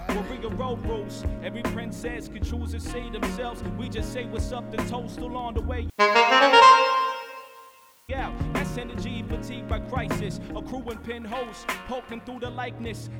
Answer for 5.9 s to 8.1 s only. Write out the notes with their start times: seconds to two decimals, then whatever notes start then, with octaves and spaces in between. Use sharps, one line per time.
6.00 G#3
6.15 A#3
6.31 C4
6.41 C#4
6.52 A#4
6.62 C5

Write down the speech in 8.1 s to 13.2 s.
out. That's energy fatigued by crisis. A crew Accruing pinholes, poking through the likeness.